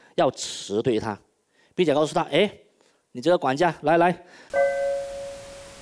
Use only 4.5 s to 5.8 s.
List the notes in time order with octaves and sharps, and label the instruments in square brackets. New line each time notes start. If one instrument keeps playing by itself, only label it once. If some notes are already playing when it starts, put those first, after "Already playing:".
[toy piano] C#5 F5